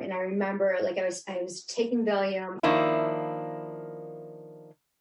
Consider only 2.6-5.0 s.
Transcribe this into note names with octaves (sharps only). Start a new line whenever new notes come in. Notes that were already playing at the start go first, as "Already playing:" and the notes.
D#3 F3 A#3 D4 E4